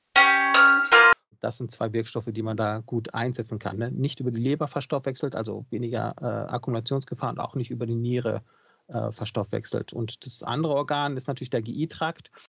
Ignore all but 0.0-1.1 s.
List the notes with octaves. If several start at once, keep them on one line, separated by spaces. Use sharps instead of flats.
C#4 G4
F6
A#3 F4 F6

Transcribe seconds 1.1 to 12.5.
Das sind zwei Wirkstoffe, die man da gut einsetzen kann. Ne? Nicht über die Leber verstoffwechselt, also weniger äh, Akkumulationsgefahr und auch nicht über die Niere äh, verstoffwechselt. Und das andere Organ ist natürlich der GI-Trakt